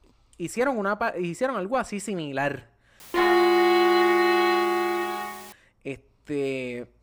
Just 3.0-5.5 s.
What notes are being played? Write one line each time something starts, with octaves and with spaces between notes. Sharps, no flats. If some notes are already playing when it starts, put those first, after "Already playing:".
G#3 F4 F#4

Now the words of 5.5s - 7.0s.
Este